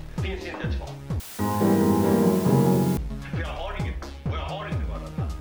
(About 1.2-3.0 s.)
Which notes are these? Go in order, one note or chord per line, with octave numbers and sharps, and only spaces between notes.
G#2
E3 G3 A#3
G#2
E3 G3 A#3
F#2
C#3 E3 G3 A#3
F#2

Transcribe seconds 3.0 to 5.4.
För jag har inget. Och jag har inte varit